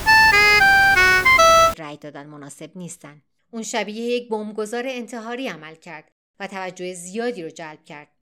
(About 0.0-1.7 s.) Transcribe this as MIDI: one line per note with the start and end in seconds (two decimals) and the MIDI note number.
0.07 0.29 81
0.32 0.57 68
0.60 0.92 79
0.96 1.19 66
1.25 1.37 84
1.38 1.67 76